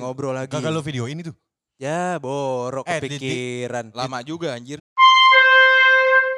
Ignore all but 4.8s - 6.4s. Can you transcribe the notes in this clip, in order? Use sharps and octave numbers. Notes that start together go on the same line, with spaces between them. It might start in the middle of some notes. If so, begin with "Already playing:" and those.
C6
C5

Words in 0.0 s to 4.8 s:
ngobrol lagi. Kagak lu video ini tuh. Ya borok Eh, di- di- kepikiran. Lama juga anjir.